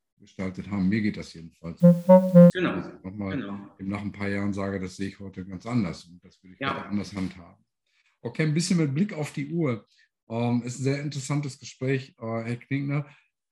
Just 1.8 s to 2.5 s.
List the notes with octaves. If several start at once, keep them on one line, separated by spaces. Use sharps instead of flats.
F3
F#3
F3